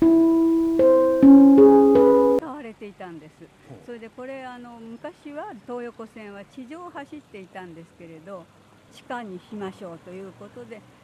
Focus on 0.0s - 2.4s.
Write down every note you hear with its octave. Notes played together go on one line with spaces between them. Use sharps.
E4
C5
C#4
G#4
B4